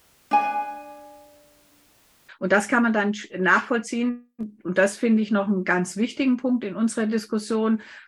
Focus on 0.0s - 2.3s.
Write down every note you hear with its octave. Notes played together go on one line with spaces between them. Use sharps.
D4 G#5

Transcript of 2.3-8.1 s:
Und das kann man dann nachvollziehen. Und das finde ich noch einen ganz wichtigen Punkt in unserer Diskussion.